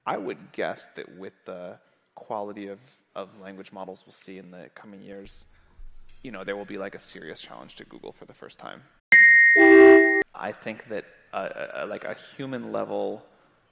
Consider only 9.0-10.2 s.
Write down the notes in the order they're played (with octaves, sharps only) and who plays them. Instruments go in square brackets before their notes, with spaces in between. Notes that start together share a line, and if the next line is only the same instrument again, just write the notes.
[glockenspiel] A#6 C7
[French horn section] E4 G4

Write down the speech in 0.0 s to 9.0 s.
I would guess that with the quality of, of language models we'll see in the coming years, you know, there will be like a serious challenge to Google for the first time.